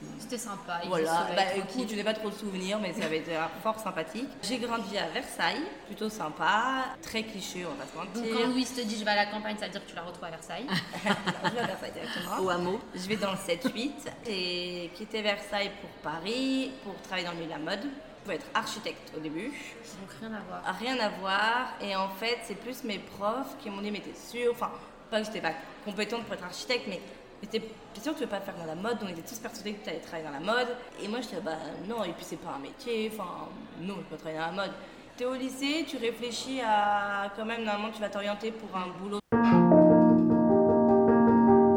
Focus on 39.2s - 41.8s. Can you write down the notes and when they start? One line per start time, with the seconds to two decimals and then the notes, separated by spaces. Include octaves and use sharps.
39.32 A#3
39.52 F3
39.71 D#4
39.90 A#3
40.10 A#3
40.30 A#3
40.49 G4
40.69 A#3
40.88 G4
41.08 A#3
41.27 A#3
41.47 G4